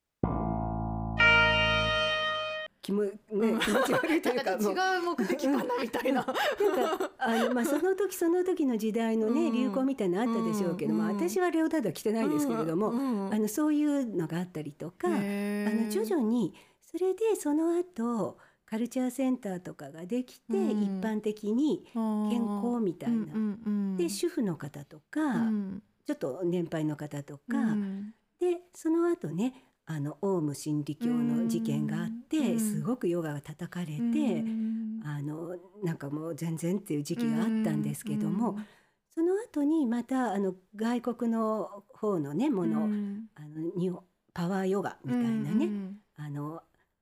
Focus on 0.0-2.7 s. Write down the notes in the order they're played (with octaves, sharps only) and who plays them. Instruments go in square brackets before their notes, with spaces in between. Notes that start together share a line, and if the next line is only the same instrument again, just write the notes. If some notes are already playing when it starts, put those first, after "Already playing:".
[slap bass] A1
[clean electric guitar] A#4 [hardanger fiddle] D#5